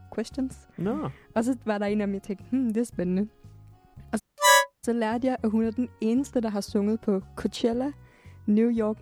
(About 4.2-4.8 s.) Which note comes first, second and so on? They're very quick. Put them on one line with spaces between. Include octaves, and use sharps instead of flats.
D5 B5 C#5